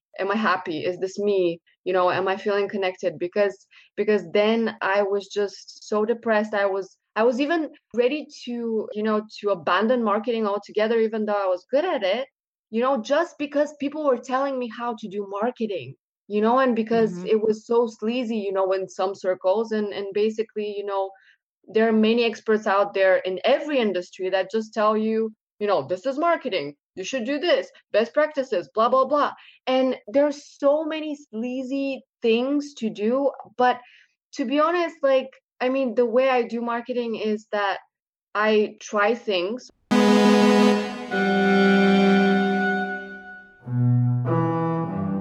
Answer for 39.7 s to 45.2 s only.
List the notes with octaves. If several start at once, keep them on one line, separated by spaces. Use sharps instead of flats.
G#3 B3
F2 G3 F#5
B2
E3
G2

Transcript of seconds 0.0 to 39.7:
am i happy? Is this me? You know am i feeling connected? Because because then i was just so depressed. I was i was even ready to you know to abandon marketing altogether even though i was good at it you know just because people were telling me how to do marketing you know and because mm-hmm. it was so sleazy you know in some circles and and basically you know there are many experts out there in every industry that just tell you you know this is marketing you should do this best practices blah blah blah and there's so many sleazy things to do but to be honest like i mean the way i do marketing is that I try things.